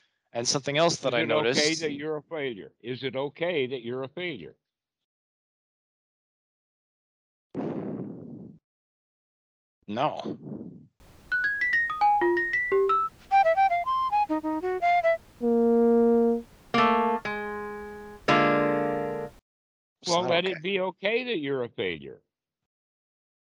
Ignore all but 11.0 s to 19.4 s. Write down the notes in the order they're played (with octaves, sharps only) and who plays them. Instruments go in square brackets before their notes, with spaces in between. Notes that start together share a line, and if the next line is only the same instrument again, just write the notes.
[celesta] F#6
G#6
B6
A#6
D#6
G#5
F4
A#6
B6
G4
E6
[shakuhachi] G5
E5
G5
F5
C6
G#5
D#4
D#4
F#4
F5
E5
[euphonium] A#3
[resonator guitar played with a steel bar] A3 A#3
G#3
D3 G#3 A#3 D4 F4